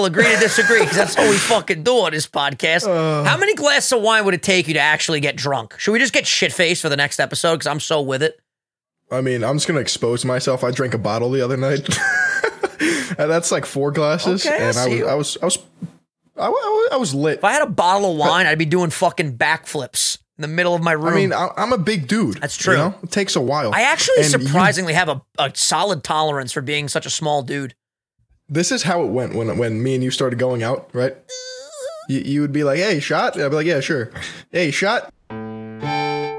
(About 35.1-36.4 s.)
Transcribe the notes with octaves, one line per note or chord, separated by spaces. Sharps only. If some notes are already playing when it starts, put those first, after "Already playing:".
A2
D3 A4 G5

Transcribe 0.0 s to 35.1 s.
Agree to disagree, because that's all we fucking do on this podcast. Uh. How many glasses of wine would it take you to actually get drunk? Should we just get shit faced for the next episode? Because I'm so with it. I mean, I'm just gonna expose myself. I drank a bottle the other night. and that's like four glasses, Okay, and I was. I was, I was, I was, I was lit. If I had a bottle of wine, I'd be doing fucking backflips in the middle of my room. I mean, I, I'm a big dude. That's true. You know? It takes a while. I actually And you- surprisingly have a, a solid tolerance for being such a small dude. This is how it went when when me and you started going out, right? You, you would be like, "Hey, shot." I'd be like, "Yeah, sure." Hey, shot.